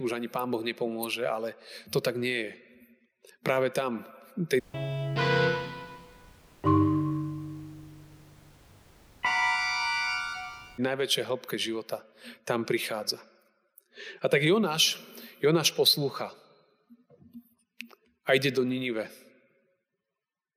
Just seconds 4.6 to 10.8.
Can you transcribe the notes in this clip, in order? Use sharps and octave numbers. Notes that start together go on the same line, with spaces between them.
C#3 E4
F2 A#3 F4 B4
G2 D3 D#4 C6 C#6
F#5 A#5 B5 D6 F6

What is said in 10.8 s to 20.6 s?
najväčšej hĺbke života, tam prichádza. A tak Jonáš, Jonáš poslúcha a ide do Ninive.